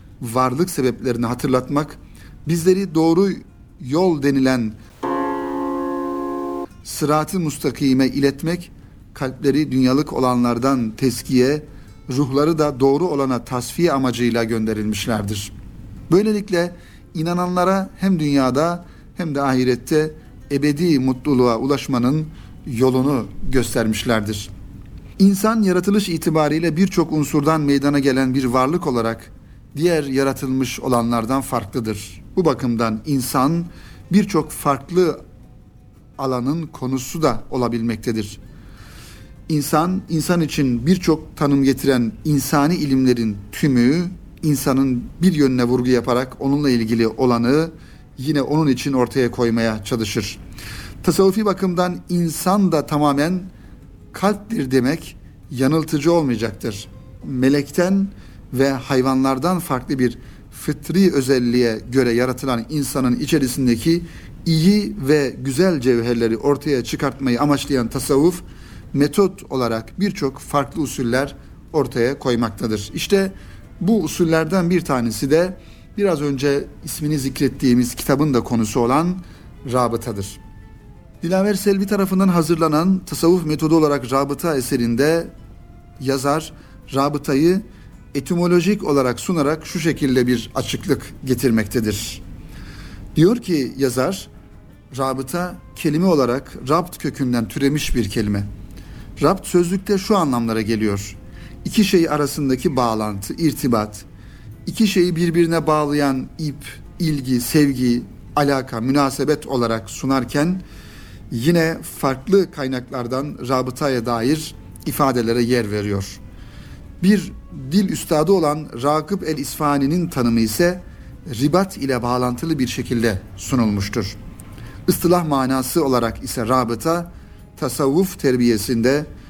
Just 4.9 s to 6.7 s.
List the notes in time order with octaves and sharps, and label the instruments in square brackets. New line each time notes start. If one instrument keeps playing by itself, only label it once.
[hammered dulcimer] C#3 F3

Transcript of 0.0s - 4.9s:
varlık sebeplerini hatırlatmak, bizleri doğru yol denilen